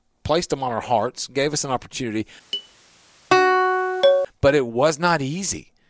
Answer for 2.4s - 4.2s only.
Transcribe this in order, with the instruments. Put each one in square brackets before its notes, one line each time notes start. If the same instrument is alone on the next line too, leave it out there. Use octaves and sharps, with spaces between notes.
[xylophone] F#7
[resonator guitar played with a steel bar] F#4
[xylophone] C#5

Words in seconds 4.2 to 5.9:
but it was not easy.